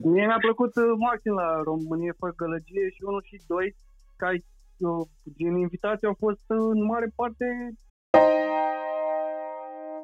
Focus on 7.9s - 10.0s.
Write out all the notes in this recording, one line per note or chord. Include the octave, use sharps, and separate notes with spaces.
D#4 C5 D#5 G5 A#5